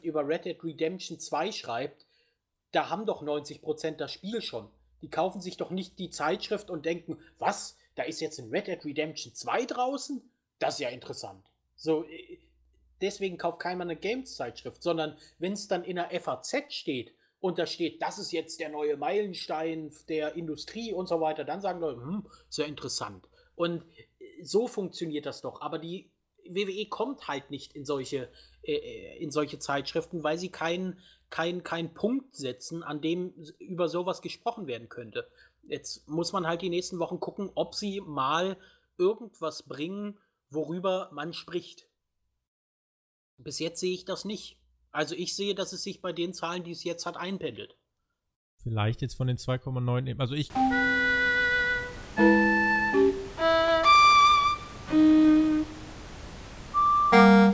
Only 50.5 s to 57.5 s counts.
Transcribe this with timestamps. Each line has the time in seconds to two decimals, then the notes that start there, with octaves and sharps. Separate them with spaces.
50.55 C4 G5
50.72 B4
52.18 G#3 E4 B4 A5
52.93 C#4 G4
53.39 E4
53.85 D6
54.89 D#4
56.74 D6
57.12 G3 A#3 F#5